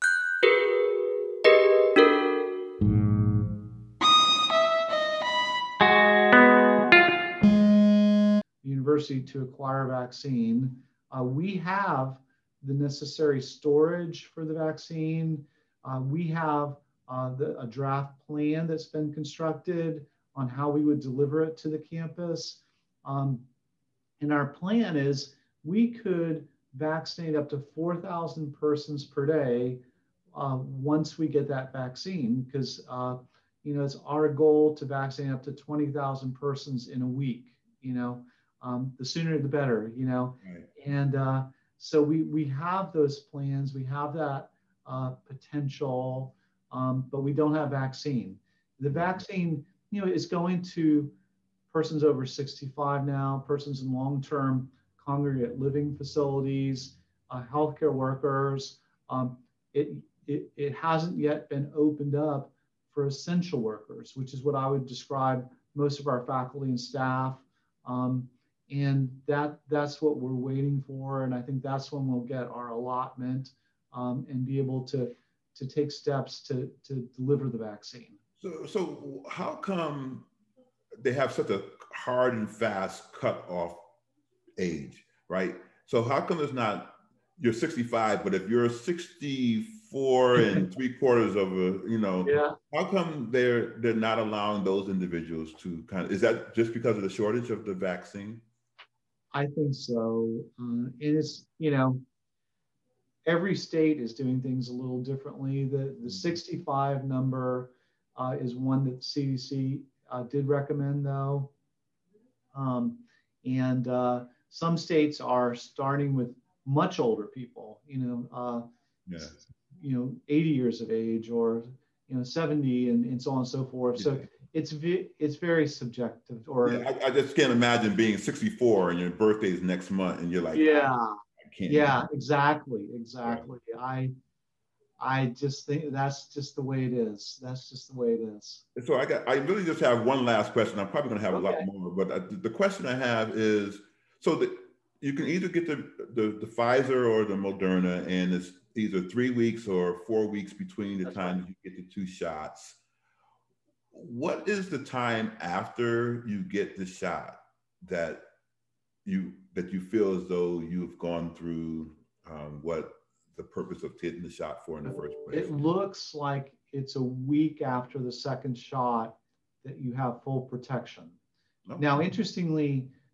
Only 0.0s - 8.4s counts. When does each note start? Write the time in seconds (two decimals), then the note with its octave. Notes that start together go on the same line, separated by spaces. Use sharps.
0.02 F#6 G6
0.43 F#4 G#4 A#4 B4
1.44 G4 G#4 A#4 B4 D#5
1.96 D4 F#4 A4 A#4
2.81 A#1 G#2
4.02 D#6
4.52 E5
4.90 D#5
5.23 B5
5.81 G#3 F#4
6.33 B3
6.92 F4
7.43 G#3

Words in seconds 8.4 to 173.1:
the university, to acquire a vaccine. Uh, we have the necessary storage for the vaccine. Uh, we have uh, the, a draft plan that's been constructed on how we would deliver it to the campus. Um, and our plan is we could vaccinate up to 4,000 persons per day uh, once we get that vaccine, because uh, you know it's our goal to vaccinate up to 20,000 persons in a week. You know, um, the sooner the better. You know, right. and uh, so we we have those plans, we have that uh, potential, um, but we don't have vaccine. The vaccine, you know, is going to persons over 65 now, persons in long-term congregate living facilities, uh, healthcare workers. Um, it, it, it hasn't yet been opened up for essential workers, which is what I would describe most of our faculty and staff. Um, and that that's what we're waiting for. And I think that's when we'll get our allotment um, and be able to to take steps to to deliver the vaccine. So so how come they have such a hard and fast cut off age, right? So how come it's not you're 65, but if you're 64 and three quarters of a, you know, yeah. how come they're they're not allowing those individuals to kind of is that just because of the shortage of the vaccine? I think so. Uh, and it's, you know, every state is doing things a little differently. The, the 65 number uh, is one that CDC uh, did recommend, though. Um, and uh, some states are starting with much older people, you know, uh, yeah. you know, 80 years of age or you know 70 and, and so on and so forth. Yeah. So it's it's very subjective. Or yeah, I, I, just can't imagine being 64 and your birthday is next month and you're like, yeah, yeah, exactly, exactly. Right. I I just think that's just the way it is. That's just the way it is. So I got I really just have one last question. I'm probably going to have okay. a lot more, but I, the question I have is so that you can either get the, the, the Pfizer or the Moderna, and it's either three weeks or four weeks between the That's times right. you get the two shots. What is the time after you get the shot that you that you feel as though you've gone through um, what the purpose of getting the shot for in the first place? It looks like it's a week after the second shot that you have full protection. Now, interestingly,